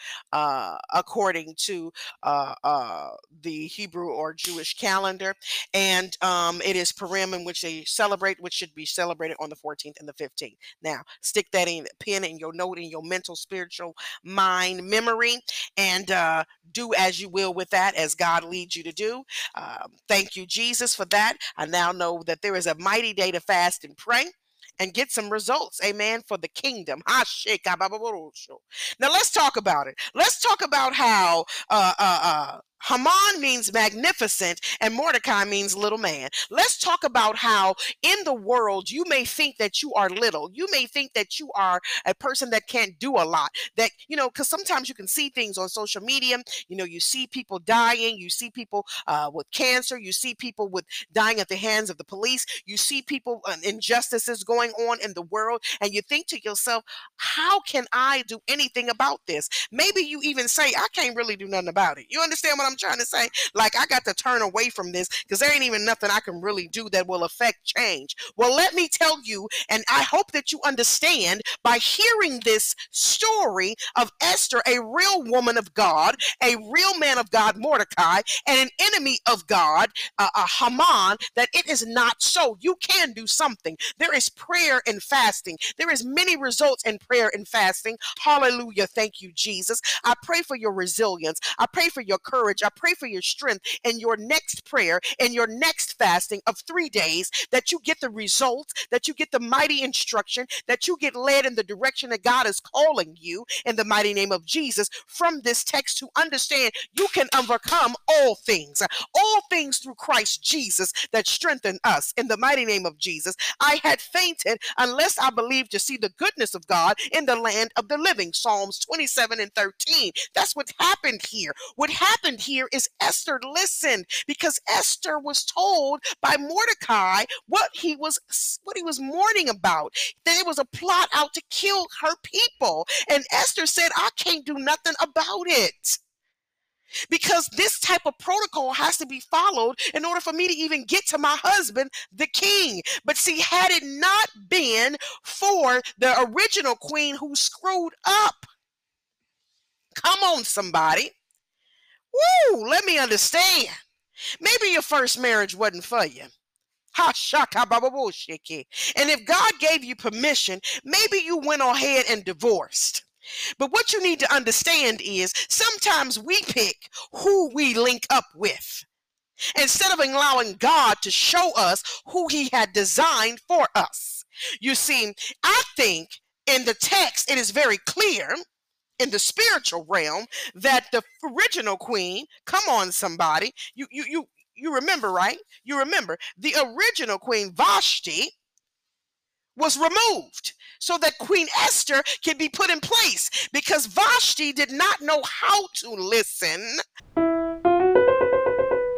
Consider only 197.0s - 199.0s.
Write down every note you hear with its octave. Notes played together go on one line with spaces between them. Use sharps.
E4
F4
F#4
B4
C5
B4
C5
B4
C5
B4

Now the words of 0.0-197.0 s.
uh, according to uh, uh, the Hebrew or Jewish calendar. And um, it is Purim in which they celebrate, which should be celebrated on the 14th and the 15th. Now, stick that in pen in your note in your mental, spiritual mind memory and uh, do as you will with that as God leads you to do. Um, thank you, Jesus, for that. I now know that there is a mighty day to fast and pray and get some results, amen, for the kingdom. Now let's talk about it. Let's talk about how uh, uh, uh, Haman means magnificent and Mordecai means little man. Let's talk about how in the world you may think that you are little. You may think that you are a person that can't do a lot. That, you know, because sometimes you can see things on social media. You know, you see people dying, you see people uh, with cancer, you see people with dying at the hands of the police, you see people uh, injustices going on in the world, and you think to yourself, how can I do anything about this? Maybe you even say, I can't really do nothing about it. You understand what I'm I'm trying to say? Like, I got to turn away from this because there ain't even nothing I can really do that will affect change. Well, let me tell you, and I hope that you understand by hearing this story of Esther, a real woman of God, a real man of God, Mordecai, and an enemy of God, uh, uh, Haman, that it is not so. You can do something. There is prayer and fasting. There is many results in prayer and fasting. Hallelujah. Thank you, Jesus. I pray for your resilience. I pray for your courage. I pray for your strength in your next prayer and your next fasting of three days, that you get the results, that you get the mighty instruction, that you get led in the direction that God is calling you in the mighty name of Jesus from this text to understand you can overcome all things, all things through Christ Jesus that strengthen us in the mighty name of Jesus. I had fainted unless I believed to see the goodness of God in the land of the living. Psalms 27 and 13. That's what happened here. What happened here is Esther listened because Esther was told by Mordecai what he was what he was mourning about. That it was a plot out to kill her people. And Esther said, I can't do nothing about it because this type of protocol has to be followed in order for me to even get to my husband, the king. But see, had it not been for the original queen who screwed up, come on, somebody. Woo, let me understand. Maybe your first marriage wasn't for you. Ha shaka And if God gave you permission, maybe you went ahead and divorced. But what you need to understand is sometimes we pick who we link up with instead of allowing God to show us who He had designed for us. You see, I think in the text it is very clear in the spiritual realm that the original queen, come on somebody, you you you you remember, right? You remember the original queen Vashti was removed so that Queen Esther can be put in place because Vashti did not know how to listen.